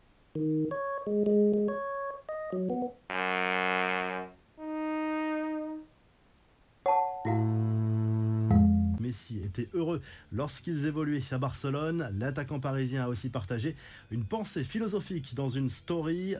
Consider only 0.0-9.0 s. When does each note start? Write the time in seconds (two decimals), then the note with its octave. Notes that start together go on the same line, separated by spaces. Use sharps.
0.35 D#3
0.71 C#5
1.07 G#3
1.26 G#3
1.54 G#3
1.68 C#5
2.29 D#5
2.52 F#3
2.70 B3
3.11 F#2
4.59 D#4
6.86 C#5 F#5 A5
7.25 A2 E4 F#4 F5
8.51 F2 G#3 F5